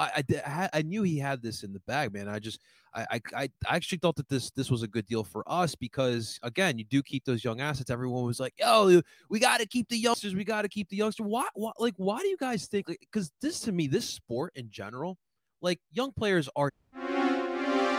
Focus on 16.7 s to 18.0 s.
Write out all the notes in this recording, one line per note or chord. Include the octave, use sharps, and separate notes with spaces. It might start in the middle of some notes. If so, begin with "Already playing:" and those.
C4 C#4 F4 F#4
C4 C#4 F4 G4 D5